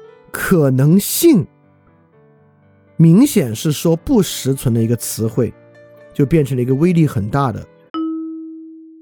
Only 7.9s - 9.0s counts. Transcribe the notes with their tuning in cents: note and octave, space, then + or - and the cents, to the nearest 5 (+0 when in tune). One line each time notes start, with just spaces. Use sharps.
E4 -45